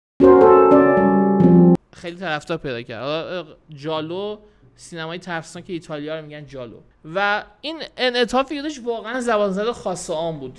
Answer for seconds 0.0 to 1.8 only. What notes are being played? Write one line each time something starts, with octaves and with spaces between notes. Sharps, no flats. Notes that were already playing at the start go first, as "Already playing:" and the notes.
C#4 F#4 A#4 C5
A4
C#4 D5
G3
F3 C4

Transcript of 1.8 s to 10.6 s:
خیلی طرفدار پیدا کرد. جالو سینمای ترسناک ایتالیا رو میگن جالو. و این انعطافی که داشت واقعا زبان زده خاص آن بود.